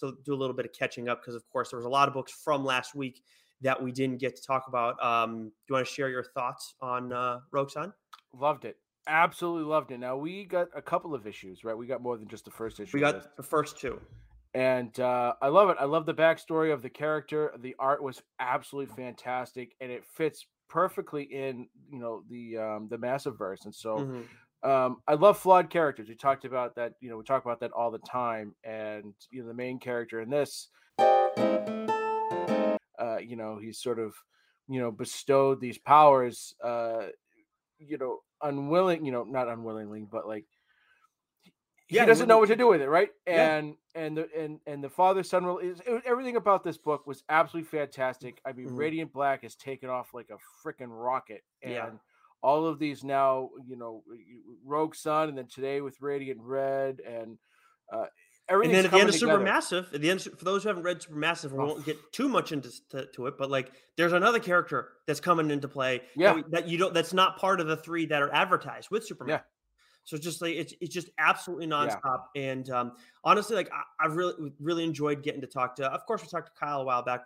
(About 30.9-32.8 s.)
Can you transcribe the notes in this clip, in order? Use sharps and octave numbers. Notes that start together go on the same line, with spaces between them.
F#4 G#4 C5 D5 D#5 G5
G#3 A3 C4 C#4 D#4 E4
A3
A4
F2 G3 F4
G#3 A3 C4 C#4 D#4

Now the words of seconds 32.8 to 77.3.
uh, you know, he's sort of you know bestowed these powers uh you know unwilling you know not unwillingly but like he yeah, doesn't know what to do with it right and yeah. and the and and the father son is everything about this book was absolutely fantastic i mean mm-hmm. radiant black has taken off like a freaking rocket and yeah. all of these now you know rogue sun and then today with radiant red and uh and then at the end of Supermassive, at the end, for those who haven't read Supermassive, we oh. won't get too much into to, to, it, but like there's another character that's coming into play. Yeah, that, that, you don't. That's not part of the three that are advertised with Supermassive. Yeah. So it's just like it's it's just absolutely nonstop. Yeah. And um, honestly, like I, I really really enjoyed getting to talk to. Of course, we talked to Kyle a while back.